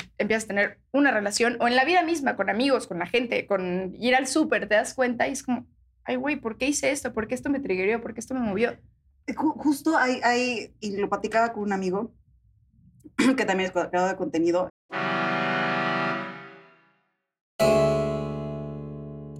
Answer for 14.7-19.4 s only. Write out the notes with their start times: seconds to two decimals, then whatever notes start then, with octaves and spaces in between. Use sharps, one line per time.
14.92 C#3 E3 F#3 G3 B3 C#4
17.60 D2 G#3 E5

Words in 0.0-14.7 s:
empiezas a tener una relación o en la vida misma, con amigos, con la gente, con ir al súper, te das cuenta y es como, ay, güey, ¿por qué hice esto? ¿Por qué esto me triggerió? ¿Por qué esto me movió? Ju- Justo hay, hay, y lo platicaba con un amigo que también es creador de contenido.